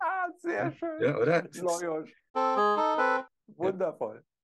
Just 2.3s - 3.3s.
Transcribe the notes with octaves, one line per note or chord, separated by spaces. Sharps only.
C4 A4
G#3 G#4
D#4 A4
C4 A4 B4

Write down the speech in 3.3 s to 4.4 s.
Wundervoll.